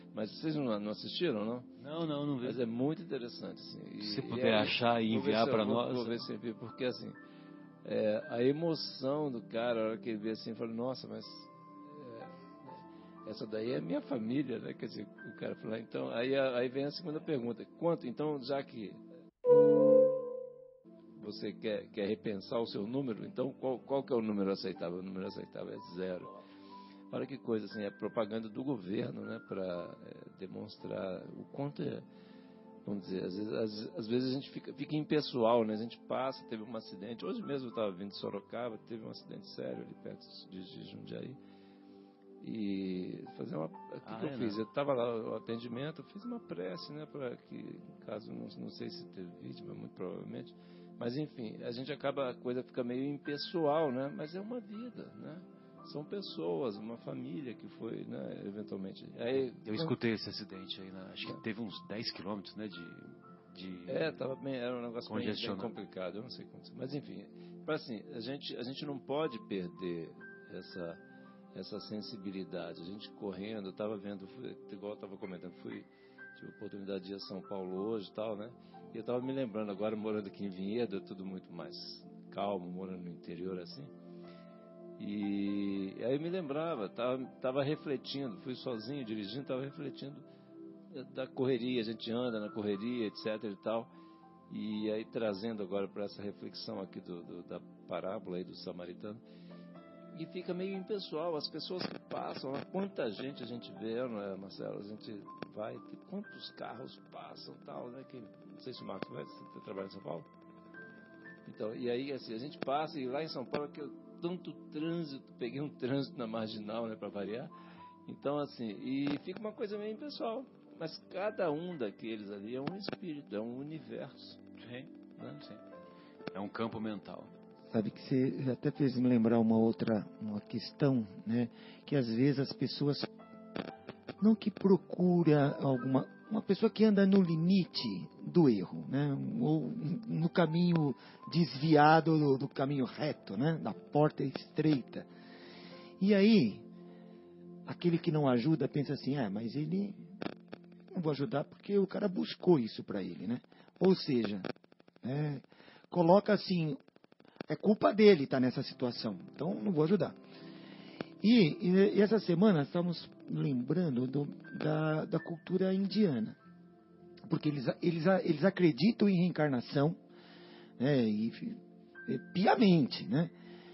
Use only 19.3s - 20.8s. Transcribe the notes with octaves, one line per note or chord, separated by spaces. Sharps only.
D3 A3 B4
C5